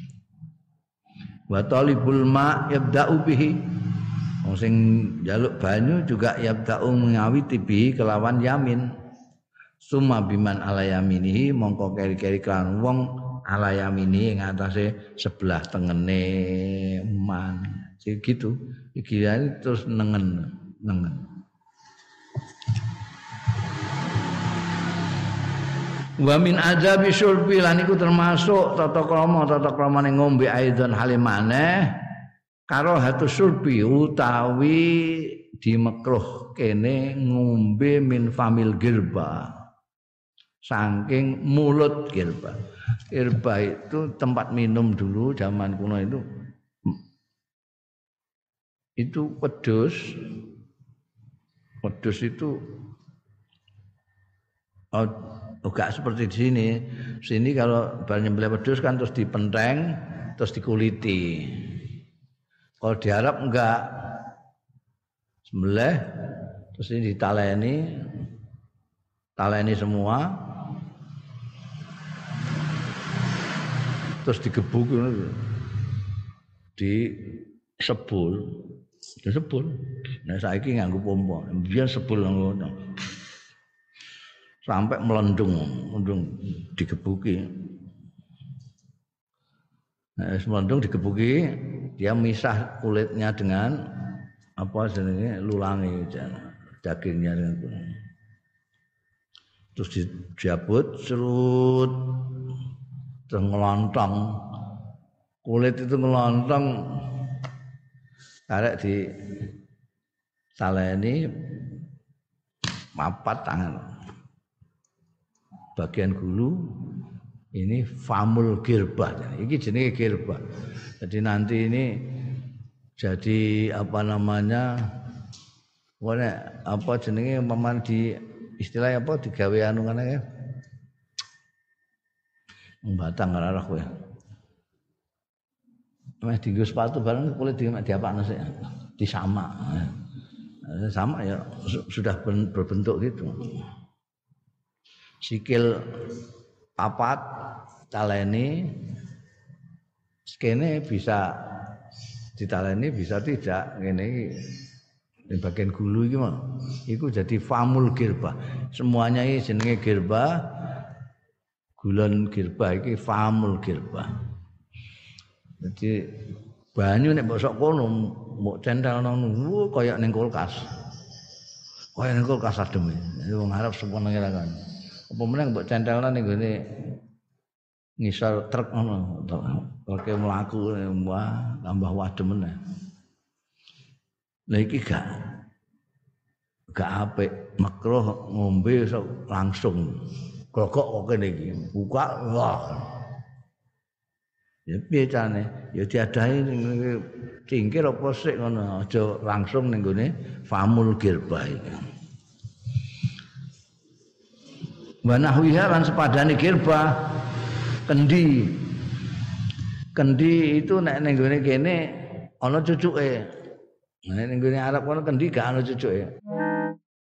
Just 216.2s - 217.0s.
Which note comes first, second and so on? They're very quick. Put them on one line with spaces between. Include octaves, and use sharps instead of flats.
G#3 E3 D4 D#4